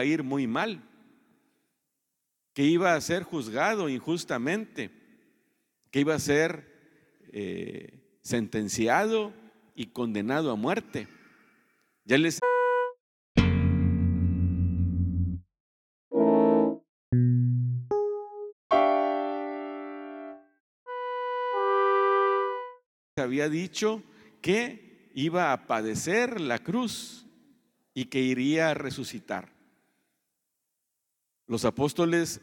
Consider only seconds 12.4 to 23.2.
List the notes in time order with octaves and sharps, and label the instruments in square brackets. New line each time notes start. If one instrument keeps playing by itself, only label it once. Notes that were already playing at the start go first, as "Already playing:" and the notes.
[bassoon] B4
[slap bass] F#1 F2 C#3 A#3
[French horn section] E3 A3 C#4 D#4 E4 A#4
[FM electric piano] B2
G#4
[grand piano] D4 G4 E5 F5 G5 C#6
[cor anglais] B4
[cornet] G4